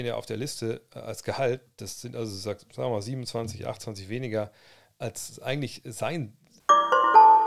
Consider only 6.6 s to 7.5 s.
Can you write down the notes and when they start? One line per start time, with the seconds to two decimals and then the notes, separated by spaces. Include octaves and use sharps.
6.69 E4 D5 D6
6.92 C5 C6
7.04 E4
7.14 A4 A5